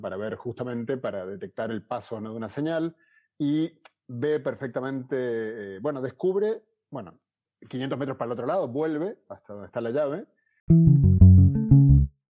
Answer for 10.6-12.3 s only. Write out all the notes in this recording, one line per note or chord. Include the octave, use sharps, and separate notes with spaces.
E3
C#3
F#2
F#2
C#3
A3
C#3
C#2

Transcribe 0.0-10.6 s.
Para ver justamente, para detectar el paso ¿no? de una señal y ve perfectamente, eh, bueno, descubre, bueno, 500 metros para el otro lado, vuelve hasta donde está la llave